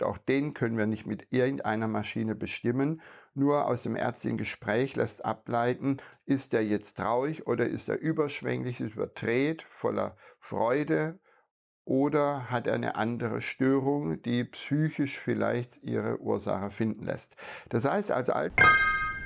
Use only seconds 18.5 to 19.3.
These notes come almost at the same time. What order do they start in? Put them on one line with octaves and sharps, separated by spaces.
C7 G6 D#6